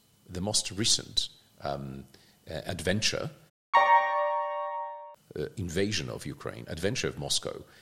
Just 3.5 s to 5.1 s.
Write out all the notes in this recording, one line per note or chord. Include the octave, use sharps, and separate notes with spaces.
D5 G5 A#5 C#6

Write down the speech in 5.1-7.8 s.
uh, invasion of Ukraine, adventure of Moscow,